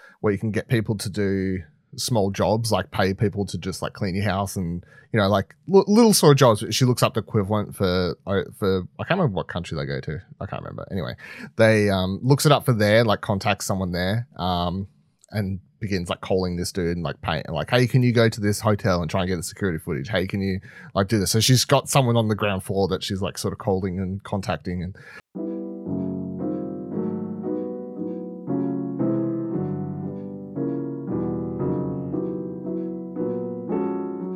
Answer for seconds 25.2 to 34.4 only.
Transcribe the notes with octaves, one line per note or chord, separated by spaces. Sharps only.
G3 B3 E4
F#2 C#3 F#3 A3
D#3 G3 C4 F4
G#2 D#3 F#3 A3
G3 B3 D#4 F#4
A2 F#3 B3 D#4
C#3 F#3 A3 C#4 F4
C3 E3 G#3 C4
G2 D3 F#3
G3 B3 D4
C#3 F3 A#3 C#4 E4
E2 B2 G3
F2 C#3 F#3 A#3 D#4
D#3 F#3 B3 E4 G4
F#3 B3 E4
A#2 F#3 B3
F3 G#3 C#4 F#4 A4
F#3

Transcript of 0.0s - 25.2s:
where you can get people to do small jobs, like pay people to just like clean your house and you know like l- little sort of jobs. She looks up the equivalent for uh, for I can't remember what country they go to. I can't remember. Anyway, they um looks it up for there, like contacts someone there, um and begins like calling this dude and like paying like hey can you go to this hotel and try and get the security footage hey can you like do this so she's got someone on the ground floor that she's like sort of calling and contacting and